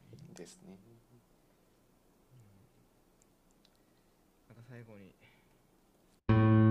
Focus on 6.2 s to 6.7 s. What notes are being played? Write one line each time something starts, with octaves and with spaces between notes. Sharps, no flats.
A2